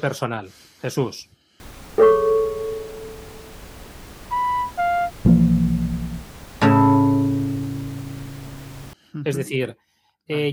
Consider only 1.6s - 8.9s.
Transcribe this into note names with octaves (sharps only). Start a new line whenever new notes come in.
G#4 A4 C#5 C#6
B5
F5
B1 E3 F3 A#3
A2 C#3 E4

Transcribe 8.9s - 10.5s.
Es decir, eh,